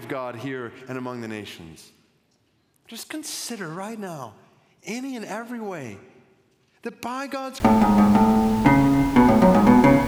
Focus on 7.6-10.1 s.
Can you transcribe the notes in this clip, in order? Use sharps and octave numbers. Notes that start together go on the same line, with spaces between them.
A2
G#2
G#2
A2
C#3
B2
A2
F#2
G#2
B2
C#3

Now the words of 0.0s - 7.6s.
of God here and among the nations. Just consider right now, any and every way, that by God's